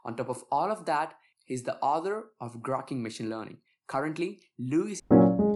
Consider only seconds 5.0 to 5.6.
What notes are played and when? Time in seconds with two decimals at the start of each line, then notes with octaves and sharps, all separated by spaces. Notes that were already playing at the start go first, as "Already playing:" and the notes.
5.11 A#2 F#3 C#4
5.39 G#3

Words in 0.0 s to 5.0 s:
On top of all of that, he's the author of Grokking Machine Learning, Currently, Luis